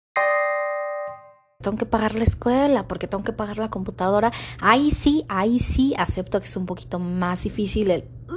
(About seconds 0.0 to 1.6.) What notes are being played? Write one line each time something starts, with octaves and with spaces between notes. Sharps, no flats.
D5 G5 C6 D#6 A#6 C7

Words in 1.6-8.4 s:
tengo que pagar la escuela, porque tengo que pagar la computadora. Ahí sí, ahí sí acepto que es un poquito más difícil el,